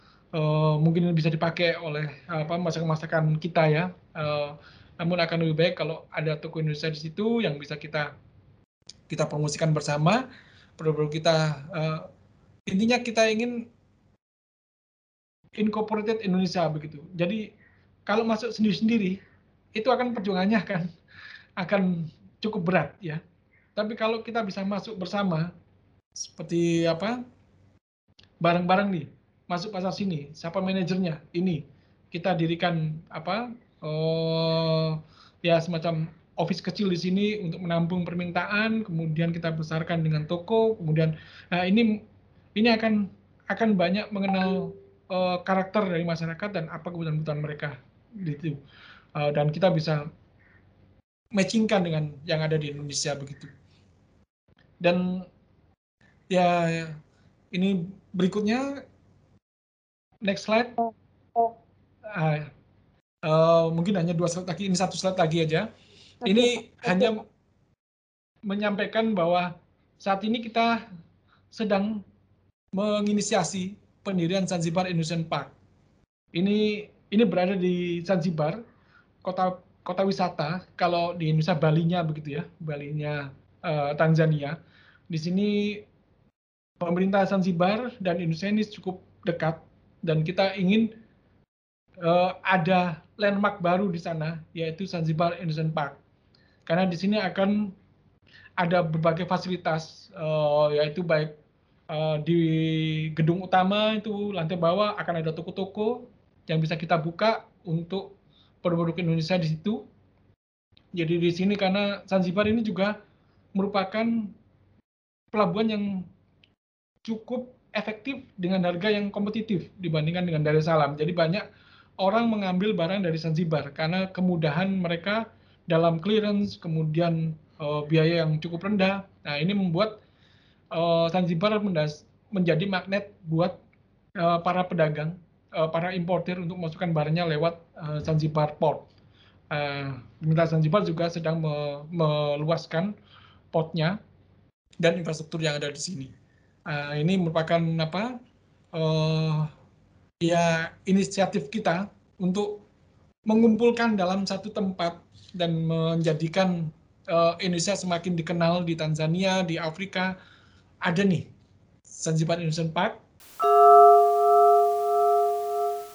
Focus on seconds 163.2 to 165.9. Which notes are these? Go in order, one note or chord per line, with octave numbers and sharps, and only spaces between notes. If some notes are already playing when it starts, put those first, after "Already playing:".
G#4 F5 D6 E6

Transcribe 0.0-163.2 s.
uh, mungkin bisa dipakai oleh apa masakan-masakan kita ya uh, namun akan lebih baik kalau ada toko Indonesia di situ yang bisa kita kita promosikan bersama produk-produk kita uh, intinya kita ingin incorporated Indonesia begitu. Jadi kalau masuk sendiri-sendiri itu akan perjuangannya akan akan cukup berat ya. Tapi kalau kita bisa masuk bersama seperti apa? Bareng-bareng nih masuk pasar sini, siapa manajernya? Ini. Kita dirikan apa oh, ya semacam office kecil di sini untuk menampung permintaan, kemudian kita besarkan dengan toko, kemudian nah ini ini akan akan banyak mengenal uh, karakter dari masyarakat dan apa kebutuhan-kebutuhan mereka gitu uh, dan kita bisa matchingkan dengan yang ada di Indonesia begitu dan ya ini berikutnya next slide uh, uh, mungkin hanya dua slide lagi ini satu slide lagi aja ini okay. hanya menyampaikan bahwa saat ini kita sedang menginisiasi pendirian Zanzibar Indonesian Park. Ini ini berada di Zanzibar, kota kota wisata. Kalau di Indonesia Balinya begitu ya, Balinya uh, Tanzania. Di sini pemerintah Zanzibar dan Indonesia ini cukup dekat dan kita ingin uh, ada landmark baru di sana yaitu Zanzibar Indonesian Park. Karena di sini akan ada berbagai fasilitas uh, yaitu baik Eh, di gedung utama itu lantai bawah akan ada toko-toko yang bisa kita buka untuk produk-produk Indonesia di situ. Jadi di sini karena Zanzibar ini juga merupakan pelabuhan yang cukup efektif dengan harga yang kompetitif dibandingkan dengan Dar es Salaam. Jadi banyak orang mengambil barang dari Zanzibar karena kemudahan mereka dalam clearance, kemudian uh, biaya yang cukup rendah. Nah ini membuat uh, Zanzibar menjadi magnet buat uh, para pedagang, uh, para importir untuk masukkan barangnya lewat uh, Zanzibar Port. Uh, pemerintah Zanzibar juga sedang me meluaskan portnya dan infrastruktur yang ada di sini. Uh, ini merupakan apa? Uh, ya inisiatif kita untuk mengumpulkan dalam satu tempat dan menjadikan uh, Indonesia semakin dikenal di Tanzania, di Afrika. Ada nih Zanzibar Indonesian Park